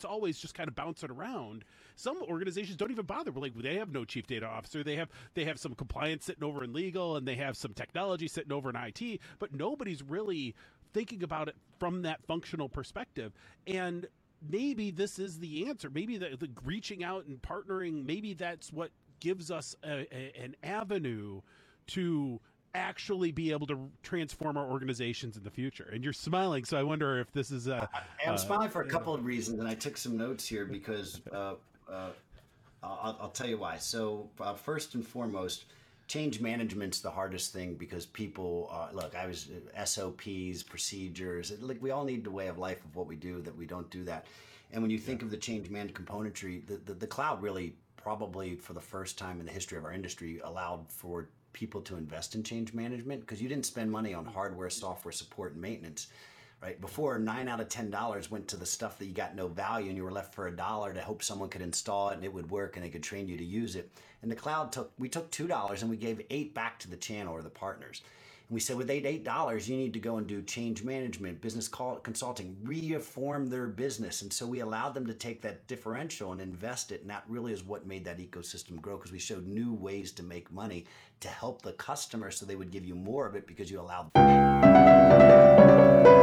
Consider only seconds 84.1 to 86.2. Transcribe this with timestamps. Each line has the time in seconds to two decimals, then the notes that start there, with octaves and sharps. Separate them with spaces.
84.15 C#2 G5
84.63 C#3 G3 E5
84.75 F#5
84.87 E5
85.10 C#2 D5
85.20 E5
85.29 D5
85.58 C#3 G3 C#5
85.68 D5
85.78 C#5
86.05 B4